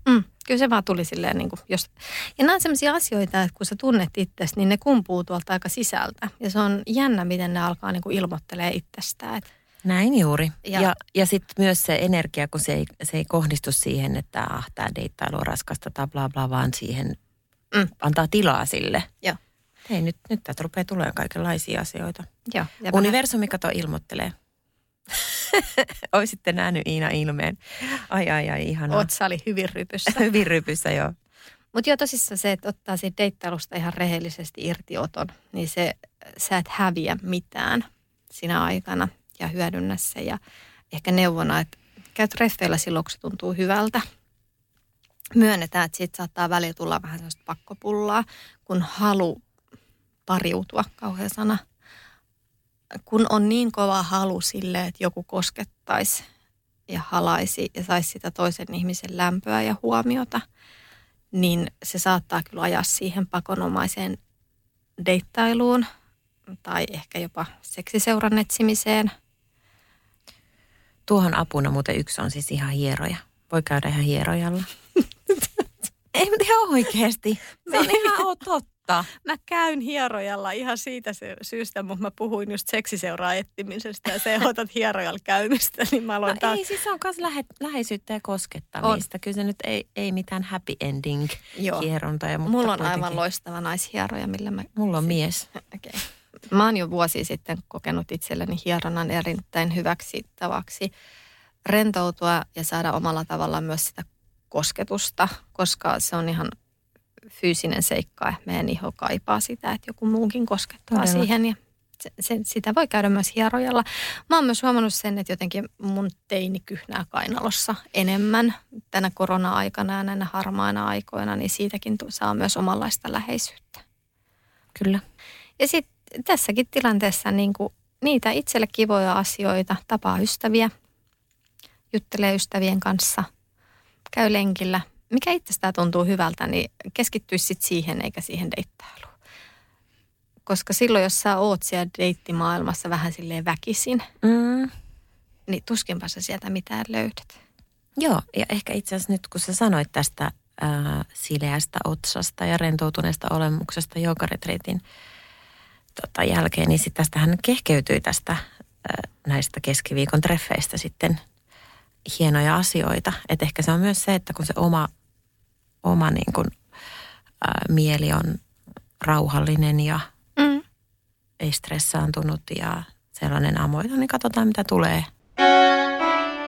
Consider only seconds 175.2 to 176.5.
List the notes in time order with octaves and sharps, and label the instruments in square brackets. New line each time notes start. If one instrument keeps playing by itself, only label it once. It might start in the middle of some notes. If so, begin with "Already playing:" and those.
[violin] C#4 [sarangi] F#4
[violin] D4 [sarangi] E4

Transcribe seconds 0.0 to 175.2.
Mm, kyllä se vaan tuli silleen, niin kuin jos... Ja nämä on sellaisia asioita, että kun sä tunnet itsesi, niin ne kumpuu tuolta aika sisältä. Ja se on jännä, miten ne alkaa niin kuin ilmoittelee itsestään. Et, Näin juuri. Ja- Ja, ja, sitten myös se energia, kun se ei, se ei kohdistu siihen, että ah, tämä deittailu on raskasta tai bla bla, vaan siihen Mm. antaa tilaa sille. joo, Hei, nyt, nyt täältä rupeaa tulemaan kaikenlaisia asioita. joo. Ja vähän, Universumi kato ilmoittelee. Oisitte nähnyt Iina ilmeen. Ai ai ai, ihanaa. otsa oli hyvin rypyssä. Hyvin rypyssä joo. Mutta joo, tosissaan se, että ottaa siitä deittailusta ihan rehellisesti irtioton, niin se, sä et häviä mitään sinä aikana ja hyödynnä se. Ja ehkä neuvona, että käy treffeillä silloin, kun se tuntuu hyvältä. Myönnetään, että siitä saattaa välillä tulla vähän sellaista pakkopullaa, kun halu pariutua, kauhea sana. Kun on niin kova halu sille, että joku koskettaisi ja halaisi ja saisi sitä toisen ihmisen lämpöä ja huomiota– niin se saattaa kyllä ajaa siihen pakonomaiseen deittailuun tai ehkä jopa seksiseuran etsimiseen. Tuohon apuna muuten yksi on siis ihan hieroja. Voi käydä ihan hierojalla. Ei, mutta ihan oikeasti. Se on ihan o- totta. Mä käyn hierojalla ihan siitä syystä, mutta mä puhuin just seksiseuraa etsimisestä ja se otat hierojalla käymistä, niin mä aloin No taas. ei, siis se on myös lähe, läheisyyttä ja koskettamista. Kyllä se nyt ei, ei mitään happy ending Joo. hieronta. Ja, mutta Mulla on kuitenkin. aivan loistava naishieroja, millä mä... Mulla on mies. Okay. Mä oon jo vuosi sitten kokenut itselleni hieronnan erittäin hyväksi tavaksi rentoutua ja saada omalla tavallaan myös sitä kosketusta, koska se on ihan fyysinen seikka, että meidän iho kaipaa sitä, että joku muukin koskettaa Todella. siihen ja se, se, sitä voi käydä myös hierojalla. Mä oon myös huomannut sen, että jotenkin mun teini kyhnää kainalossa enemmän tänä korona-aikana ja näinä harmaina aikoina, niin siitäkin saa myös omanlaista läheisyyttä. Kyllä. Ja sitten tässäkin tilanteessa niin kuin niitä itselle kivoja asioita, tapaa ystäviä, juttelee ystävien kanssa, käy lenkillä. Mikä itsestään tuntuu hyvältä, niin keskittyisi sit siihen eikä siihen deittailuun. Koska silloin, jos sä oot siellä deittimaailmassa vähän silleen väkisin, Mm. niin tuskinpa sä sieltä mitään löydät. Joo, ja ehkä itse asiassa nyt kun sä sanoit tästä ää, sileästä otsasta ja rentoutuneesta olemuksesta joogaretreatin tota, jälkeen, niin sitten tästähän kehkeytyi tästä ää, näistä keskiviikon treffeistä sitten hienoja asioita. Et ehkä se on myös se, että kun se oma, oma niin kun, ää, mieli on rauhallinen ja Mm. ei stressaantunut ja sellainen amoita, niin katsotaan mitä tulee.